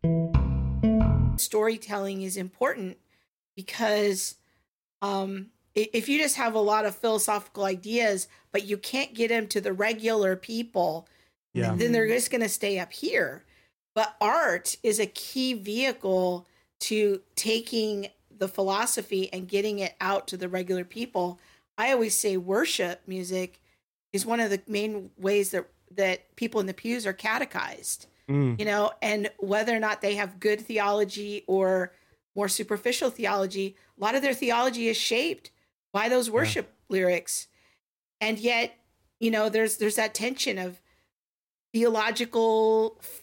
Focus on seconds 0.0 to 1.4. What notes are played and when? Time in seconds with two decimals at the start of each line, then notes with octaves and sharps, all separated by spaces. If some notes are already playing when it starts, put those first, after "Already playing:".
0.04 E3
0.34 C2
0.83 A3
0.99 E1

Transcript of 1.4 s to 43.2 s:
storytelling is important because um, if you just have a lot of philosophical ideas but you can't get them to the regular people yeah. then they're just going to stay up here but art is a key vehicle to taking the philosophy and getting it out to the regular people. I always say worship music is one of the main ways that that people in the pews are catechized. Mm. You know, and whether or not they have good theology or more superficial theology, a lot of their theology is shaped by those worship yeah. lyrics. And yet, you know, there's there's that tension of theological